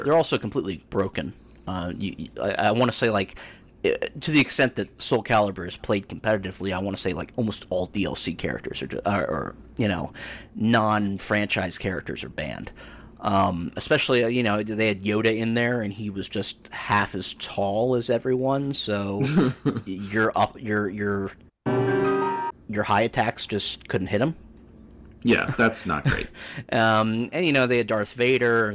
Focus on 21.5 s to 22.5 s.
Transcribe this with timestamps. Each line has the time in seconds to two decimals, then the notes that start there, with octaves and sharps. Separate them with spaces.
21.66 B2 D3 G3 C#4
21.87 F#4 G6
22.04 D#6
22.22 A#5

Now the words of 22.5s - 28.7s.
your high attacks just couldn't hit him. Yeah, that's not great. Um, and you know, they had Darth Vader.